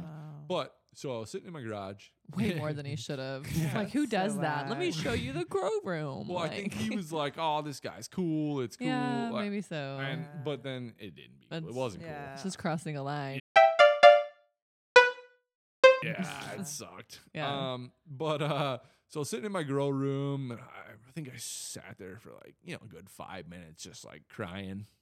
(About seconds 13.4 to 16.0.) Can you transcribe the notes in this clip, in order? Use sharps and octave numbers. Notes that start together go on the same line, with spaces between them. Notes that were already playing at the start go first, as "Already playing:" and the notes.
E5 G5
D5 F5
D5 F5
B4
C5